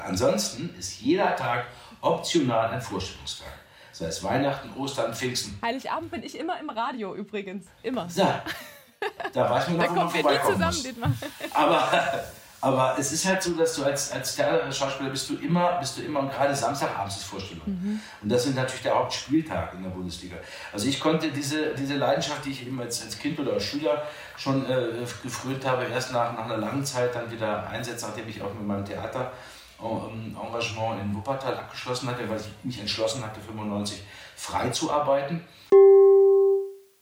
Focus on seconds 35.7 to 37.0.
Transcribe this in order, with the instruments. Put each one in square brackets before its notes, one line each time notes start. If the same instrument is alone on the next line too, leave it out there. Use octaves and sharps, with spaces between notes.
[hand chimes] G4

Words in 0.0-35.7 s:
Ansonsten ist jeder Tag optional ein Vorstellungstag. Sei es Weihnachten, Ostern, Pfingsten. Heiligabend bin ich immer im Radio übrigens. Immer. So. Da weiß man noch, wo man vorbeikommen zusammen, muss. Aber, Aber es ist halt so, dass du als, als Theaterschauspieler bist du immer, bist du immer, und gerade Samstagabends ist Vorstellung. Mhm. Und das sind natürlich der Hauptspieltag in der Bundesliga. Also ich konnte diese, diese Leidenschaft, die ich eben als, als Kind oder als Schüler schon äh, gefrönt habe, erst nach, nach einer langen Zeit dann wieder einsetzen, nachdem ich auch mit meinem Theater ähm, Engagement in Wuppertal abgeschlossen hatte, weil ich mich entschlossen hatte, 95 frei zu arbeiten,